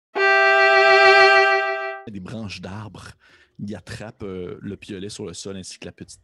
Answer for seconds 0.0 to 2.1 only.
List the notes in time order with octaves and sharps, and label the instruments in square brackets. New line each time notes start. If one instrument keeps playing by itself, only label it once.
[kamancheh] G4 E5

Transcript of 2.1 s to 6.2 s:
à des branches d'arbres. Il attrape euh, le piolet sur le sol ainsi que la petite